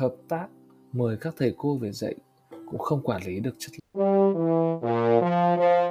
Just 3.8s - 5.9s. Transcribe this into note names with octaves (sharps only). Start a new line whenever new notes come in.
G3
E3
A#2
F3
F3